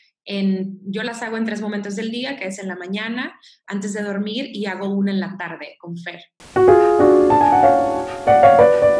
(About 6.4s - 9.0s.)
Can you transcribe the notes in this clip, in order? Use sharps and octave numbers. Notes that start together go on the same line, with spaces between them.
F#4
F4 G#4
D4 F#4
A5
G#5
F#5
C#5 F5
D5 F#5
C#5 F5
B4 D5
D5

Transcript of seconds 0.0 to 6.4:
en, yo las hago en tres momentos del día, que es en la mañana, antes de dormir, y hago una en la tarde con Fer.